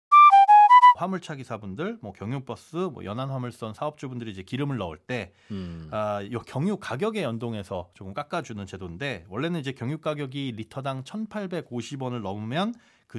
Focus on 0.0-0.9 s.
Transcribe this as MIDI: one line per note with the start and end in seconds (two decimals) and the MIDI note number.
0.12 0.31 86
0.31 0.44 79
0.48 0.66 80
0.69 0.78 83
0.82 0.90 83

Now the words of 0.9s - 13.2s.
화물차 기사분들, 뭐 경유버스, 뭐 연안 화물선 사업주분들이 이제 기름을 넣을 때 음. 아, 요 경유 가격에 연동해서 조금 깎아주는 제도인데 원래는 이제 경유 가격이 리터당 1,850원을 넘으면 그